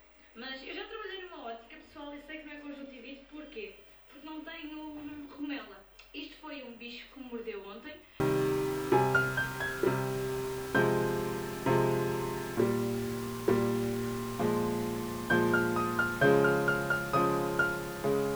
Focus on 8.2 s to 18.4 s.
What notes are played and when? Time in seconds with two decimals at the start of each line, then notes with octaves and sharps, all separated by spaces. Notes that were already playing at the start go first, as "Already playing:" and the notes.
Already playing: C3 D#3 G3
8.92 C3 G3 G#5
9.15 F6
9.37 G6
9.60 G#6
9.83 C3 G3
10.74 C3 F3 G#3 G6
11.66 C3 F3 G#3
12.57 A#2 G3
13.48 A#2 G3
14.39 A#2 F3 G#3
15.30 A#2 F3 G#3 G6
15.54 F6
15.76 D#6
15.99 F6
16.21 C#3 F3 G#3 G6
16.44 F6
16.68 F6
16.90 F6
17.13 C#3 F3 G#3 D#6
17.59 F6
18.04 C#3 G#3